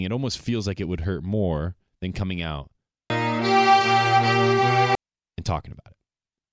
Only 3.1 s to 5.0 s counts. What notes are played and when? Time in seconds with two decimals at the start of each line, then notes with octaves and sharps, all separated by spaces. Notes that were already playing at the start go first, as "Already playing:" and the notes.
Already playing: A#2 D#4
3.42 G4
3.83 A#2
4.23 G4
4.64 B2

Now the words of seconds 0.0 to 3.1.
It almost feels like it would hurt more than coming out